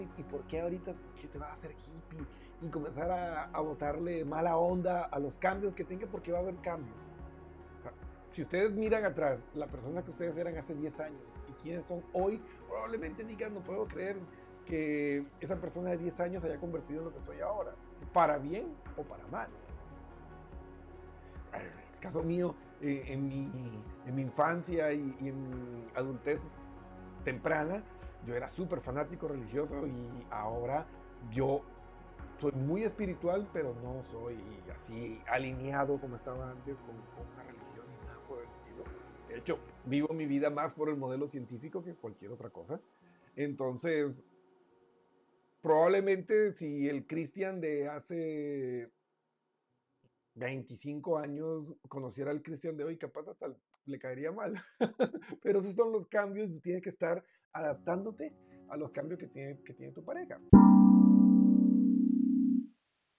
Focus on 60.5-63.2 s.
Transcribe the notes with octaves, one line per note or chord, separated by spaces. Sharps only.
G3 A#3 C4 D4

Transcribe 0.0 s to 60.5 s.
¿Y, por qué ahorita que te va a hacer hippie? Y comenzar a, a botarle mala onda a los cambios que tenga, porque va a haber cambios. si ustedes miran atrás, la persona que ustedes eran hace 10 años y quiénes son hoy, probablemente digan, no puedo creer que esa persona de 10 años haya convertido en lo que soy ahora, para bien o para mal. En el caso mío, eh, en, mi, en, mi, infancia y, en mi adultez temprana, yo era súper fanático religioso y ahora yo soy muy espiritual, pero no soy así alineado como estaba antes con, con una religión De hecho, vivo mi vida más por el modelo científico que cualquier otra cosa. Entonces, probablemente si el Cristian de hace 25 años conociera al Cristian de hoy, capaz hasta le caería mal. Pero esos son los cambios y tienes que estar adaptándote a los cambios que tiene, que tiene tu pareja.